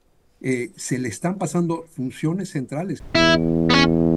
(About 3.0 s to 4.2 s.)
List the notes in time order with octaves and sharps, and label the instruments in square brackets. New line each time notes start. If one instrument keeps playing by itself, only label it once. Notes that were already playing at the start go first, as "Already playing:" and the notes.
[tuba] E2 [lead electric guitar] E4
[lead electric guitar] B3
C#4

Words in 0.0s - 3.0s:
eh, se le están pasando funciones centrales